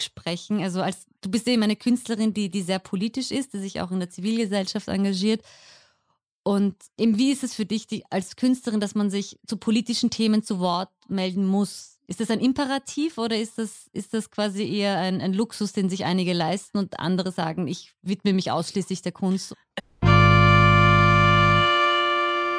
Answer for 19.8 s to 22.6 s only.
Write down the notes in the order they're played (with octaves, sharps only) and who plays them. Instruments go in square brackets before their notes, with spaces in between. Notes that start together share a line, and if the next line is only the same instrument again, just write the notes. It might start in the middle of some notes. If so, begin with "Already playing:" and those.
[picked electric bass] G#1 [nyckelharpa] F4 D5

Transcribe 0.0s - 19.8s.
sprechen. Also als du bist eben eine Künstlerin, die, die sehr politisch ist, die sich auch in der Zivilgesellschaft engagiert. Und eben wie ist es für dich die, als Künstlerin, dass man sich zu politischen Themen zu Wort melden muss? Ist das ein Imperativ oder ist das, ist das quasi eher ein, ein Luxus, den sich einige leisten und andere sagen, ich widme mich ausschließlich der Kunst?